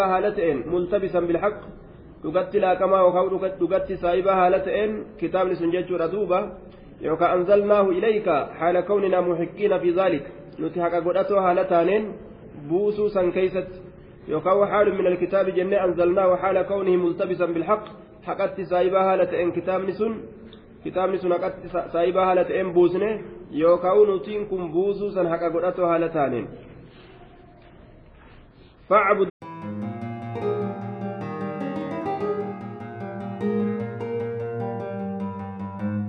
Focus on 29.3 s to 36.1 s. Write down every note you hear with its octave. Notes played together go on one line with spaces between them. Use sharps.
E3
G#2
A#2
A#2
A#2
A#4
G3 G#4
G3
A#2
G3
D#3
G3
D#3 C#4
D#2 D#4
E4
D#3 G4
G3 G#4
A#2
A#2
A#2
G3
A#2
G#3 A#4
A#2
A#2
A#2 A#4
A#2
A#2
G3
G3
G2
G2
G2
G2
G#2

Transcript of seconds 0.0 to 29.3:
هالتين ملتبسا بالحق لقت لا كما وكو لقت سايبا هالتين كتاب لسنجج ردوبا يوكا أنزلناه إليك حال كوننا محقين في ذلك نتحق قدرته هالتانين بوسو سن كيست يوكاو حال من الكتاب جنة أنزلناه حال كونه ملتبسا بالحق حقت سايبها لتئن كتاب نسن كتاب نسن حقت سايبها لتئن بوسنه يوكاو نتين كن بوسو سن حقا قرأتها لتانين فاعبد